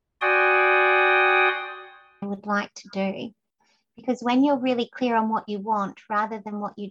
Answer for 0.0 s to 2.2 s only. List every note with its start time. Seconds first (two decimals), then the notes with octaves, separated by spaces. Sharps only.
0.21 F#4 D5 G5 G#5 C6 D#6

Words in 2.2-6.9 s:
would like to do. Because when you're really clear on what you want rather than what you